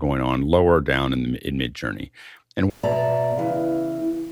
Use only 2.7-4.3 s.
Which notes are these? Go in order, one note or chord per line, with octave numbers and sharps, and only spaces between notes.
B2 D5 E5 A5 A#5
C#3 E3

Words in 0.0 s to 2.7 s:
going on lower down in the in Midjourney. And